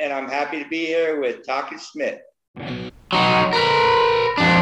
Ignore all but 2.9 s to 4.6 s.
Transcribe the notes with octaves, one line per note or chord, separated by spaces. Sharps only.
F#3 D#4
A#4 B4
F2 D4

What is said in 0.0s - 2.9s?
and I'm happy to be here with Talking Schmidt.